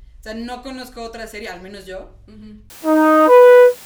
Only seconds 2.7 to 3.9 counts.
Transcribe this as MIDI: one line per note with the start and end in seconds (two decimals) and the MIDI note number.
2.85 3.25 63
3.28 3.65 71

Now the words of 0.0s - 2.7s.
O sea, no conozco otra serie, al menos yo, Ujú.